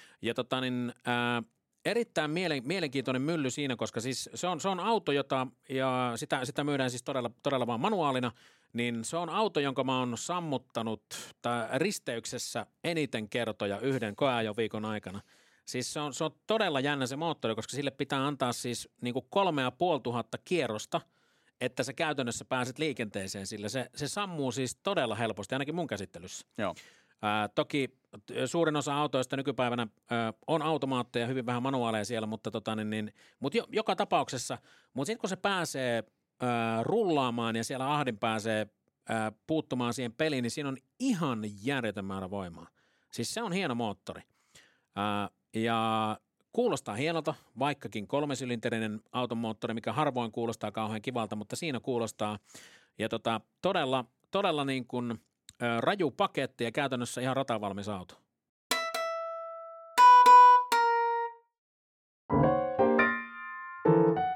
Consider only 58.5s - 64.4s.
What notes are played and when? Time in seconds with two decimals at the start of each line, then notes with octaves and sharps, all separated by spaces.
58.71 E5
58.94 E5
59.98 B4
60.26 B4
60.72 A#4
62.30 G#1 D2 C#3 A#3 B5
62.43 C5 C#5 F#5
62.79 A#3 D4 G4 C5 G5
62.98 C6 D#6 F6 A6 A#6 D7
63.85 D3 E3 F3 F4 A4 A#4
64.16 F#5